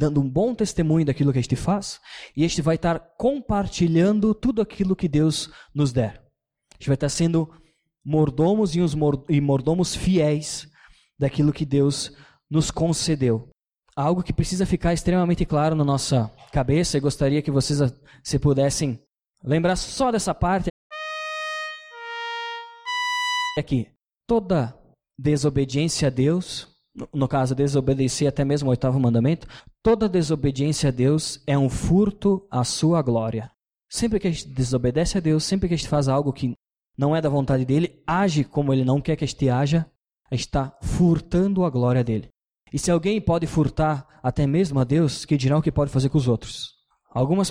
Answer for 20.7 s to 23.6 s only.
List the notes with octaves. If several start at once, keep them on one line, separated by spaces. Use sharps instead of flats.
D#5
A#4
B5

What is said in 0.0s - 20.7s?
dando um bom testemunho daquilo que a gente faz, e a gente vai estar compartilhando tudo aquilo que Deus nos der. A gente vai estar sendo mordomos e mordomos fiéis daquilo que Deus nos concedeu algo que precisa ficar extremamente claro na nossa cabeça e gostaria que vocês se pudessem lembrar só dessa parte